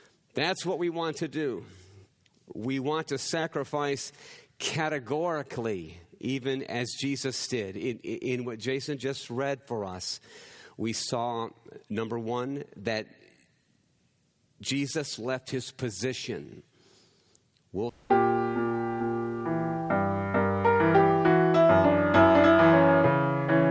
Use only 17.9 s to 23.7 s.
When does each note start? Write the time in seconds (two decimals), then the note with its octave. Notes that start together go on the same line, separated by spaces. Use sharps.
18.10 A#2 G4
18.56 A#2
19.00 A#2
19.45 E3
19.90 G2
20.34 G2 A#4
20.65 A#4
20.80 E3
20.95 G4
21.25 E3 F#4
21.54 E4
21.69 F#2
21.84 D4
22.14 F#2 E4
22.35 D4
22.44 E4
22.59 E3
22.73 C#4
23.04 C#3
23.48 E3 C#4